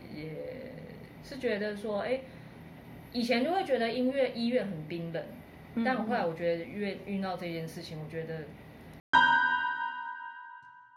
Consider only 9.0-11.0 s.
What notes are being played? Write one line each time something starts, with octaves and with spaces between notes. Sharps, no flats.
A#5 B5 F#6 G6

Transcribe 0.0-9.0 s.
也是觉得说，哎，以前就会觉得音乐医院很冰冷，但后来我觉得遇遇到这件事情，我觉得。